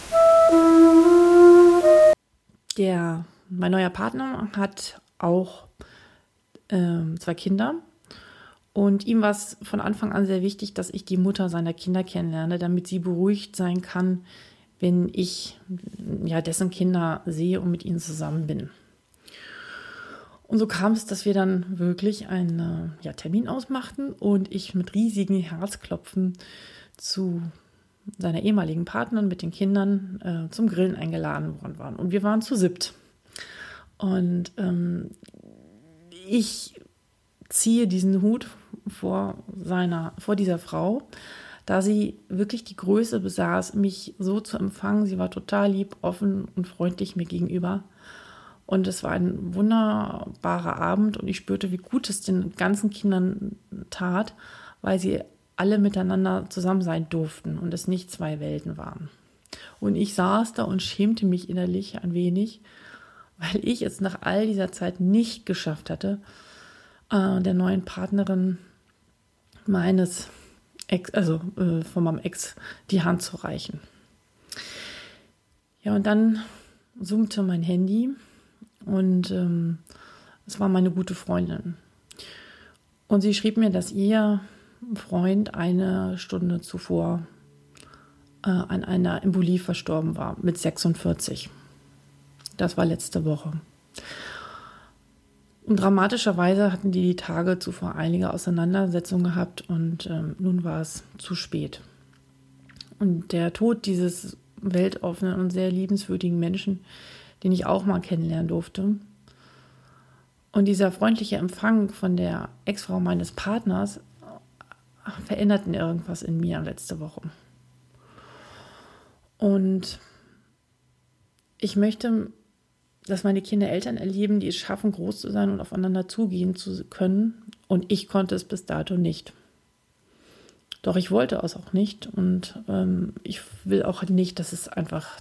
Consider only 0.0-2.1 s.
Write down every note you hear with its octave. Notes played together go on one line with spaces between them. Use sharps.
E5
E4
F4
D#5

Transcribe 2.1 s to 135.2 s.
der, mein neuer Partner hat auch äh, zwei Kinder. Und ihm war es von Anfang an sehr wichtig, dass ich die Mutter seiner Kinder kennenlerne, damit sie beruhigt sein kann, wenn ich ja dessen Kinder sehe und mit ihnen zusammen bin. Und so kam es, dass wir dann wirklich einen ja, Termin ausmachten und ich mit riesigen Herzklopfen zu seiner ehemaligen Partnerin mit den Kindern äh, zum Grillen eingeladen worden waren. Und wir waren zu siebt. Und ähm, ich ziehe diesen Hut vor seiner, vor dieser Frau, da sie wirklich die Größe besaß, mich so zu empfangen. Sie war total lieb, offen und freundlich mir gegenüber. Und es war ein wunderbarer Abend und ich spürte, wie gut es den ganzen Kindern tat, weil sie alle miteinander zusammen sein durften und es nicht zwei Welten waren. Und ich saß da und schämte mich innerlich ein wenig, weil ich es nach all dieser Zeit nicht geschafft hatte, äh, der neuen Partnerin meines Ex, also äh, von meinem Ex, die Hand zu reichen. Ja, und dann summte mein Handy und ähm, es war meine gute Freundin. Und sie schrieb mir, dass ihr Freund eine Stunde zuvor äh, an einer Embolie verstorben war mit 46. Das war letzte Woche. Und dramatischerweise hatten die die Tage zuvor einige Auseinandersetzungen gehabt und ähm, nun war es zu spät. Und der Tod dieses weltoffenen und sehr liebenswürdigen Menschen den ich auch mal kennenlernen durfte. Und dieser freundliche Empfang von der Ex-Frau meines Partners veränderten irgendwas in mir letzte Woche. Und ich möchte, dass meine Kinder Eltern erleben, die es schaffen, groß zu sein und aufeinander zugehen zu können. Und ich konnte es bis dato nicht. Doch ich wollte es auch nicht und ähm, ich will auch nicht, dass es einfach